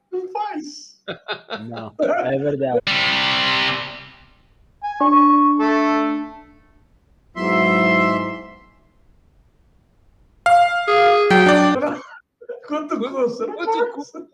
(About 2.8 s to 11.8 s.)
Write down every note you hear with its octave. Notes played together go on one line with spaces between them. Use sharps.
C3 G3
G#5
D4 C#6
A3 A4
G#2 F#3 B3 E4 E5 C6
F5
G#4
F#3 G5
D4 D5